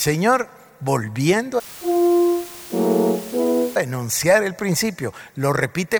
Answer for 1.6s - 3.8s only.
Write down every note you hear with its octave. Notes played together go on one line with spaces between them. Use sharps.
F4
F#3 A3 A#3 E4 G#4 A4
B3 E4 G#4 B4